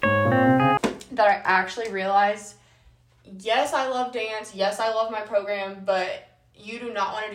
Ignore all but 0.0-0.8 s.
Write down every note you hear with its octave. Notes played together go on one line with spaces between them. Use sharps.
G#2 C#5
A#2
C4
C3
C#3 G#4